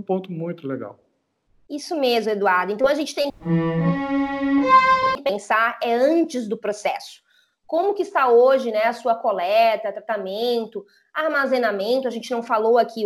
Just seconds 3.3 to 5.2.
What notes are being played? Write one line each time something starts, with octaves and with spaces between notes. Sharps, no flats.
E3
C#4
C5